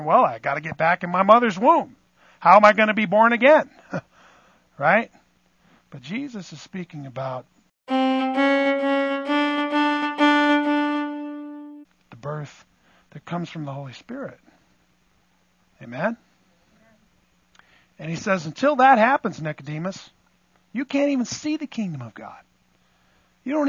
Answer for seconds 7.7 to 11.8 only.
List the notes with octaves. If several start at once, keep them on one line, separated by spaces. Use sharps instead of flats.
C4
C#4
C#4
D4
D4
D4
D4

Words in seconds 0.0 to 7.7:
well, I got to get back in my mother's womb. How am I going to be born again? right? But Jesus is speaking about